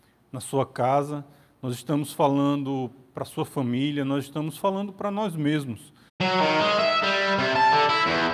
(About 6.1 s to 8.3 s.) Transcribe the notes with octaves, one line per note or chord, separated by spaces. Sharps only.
F#3
D#3
G#3
E5
G3
C3
A5
D3
E4
E2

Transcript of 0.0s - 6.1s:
na sua casa, nós estamos falando para sua família, nós estamos falando para nós mesmos,